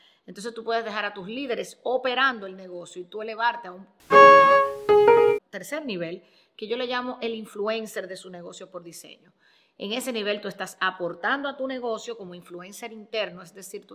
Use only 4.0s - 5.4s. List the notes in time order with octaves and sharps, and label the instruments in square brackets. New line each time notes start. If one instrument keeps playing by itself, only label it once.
[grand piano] G#4 [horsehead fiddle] C#5
[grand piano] G#4
A#4
G#4